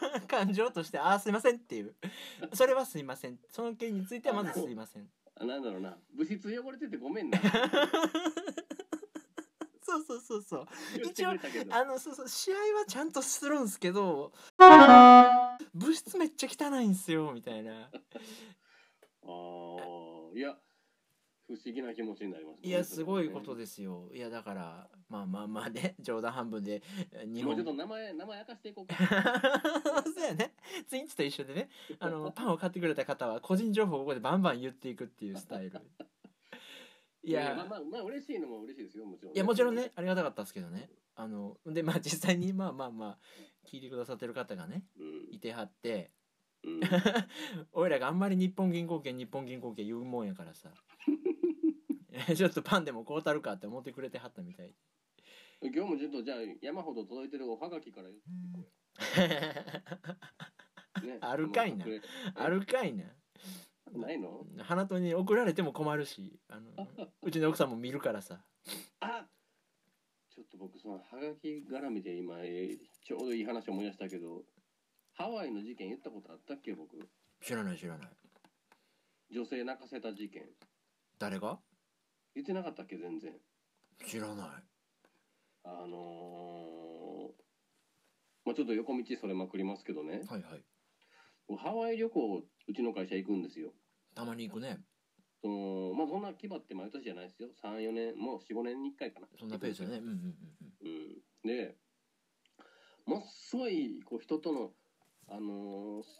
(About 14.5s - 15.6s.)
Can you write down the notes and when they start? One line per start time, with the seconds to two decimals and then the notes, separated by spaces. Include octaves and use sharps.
14.60 F#4
14.69 D#4
14.78 C#4
14.87 B3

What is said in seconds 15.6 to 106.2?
物質めっちゃ汚いんすよみたいな。ああいや不思議な気持ちになりますねいやすごいことでですよ。いやだからまあまあまあね冗談半分でえ日本もうちょっと名前名前明かしていこうか。そうやね。ツインチと一緒でね。あの パンを買ってくれた方は個人情報をここでバンバン言っていくっていうスタイルいや。まあまあまあ嬉しいのも嬉しいですよもちろんいやもちろんねありがたかったですけどね。あのでまあ実際にまあまあまあ聞いてくださってる方がねうん。いてはってうん。俺らがあんまり日本銀行券日本銀行券言うもんやからさ。ちょっとパンでもこうたるかって思ってくれてはったみたい。今日もちょっとじゃあ山ほど届いてるおはがきから言ってこうよ、 ね、あるかいな。あるかいなないの？花とに送られても困るしあのうちの奥さんも見るからさ。あちょっと僕そのはがき絡みで今えーちょうどいい話思い出したけどハワイの事件言ったことあったっけ僕？知らない知らない。女性泣かせた事件。誰が？言ってなかったっけ？全然。知らない。あのーまあちょっと横道それまくりますけどね。はいはい。ハワイ旅行うちの会社行くんですよたまに行くね。そのまあそんな規模って毎年じゃないですよ。34年もう45年に1回かな。そんなペースだね。うんうんうんうん、でもっそいこう人との、あのー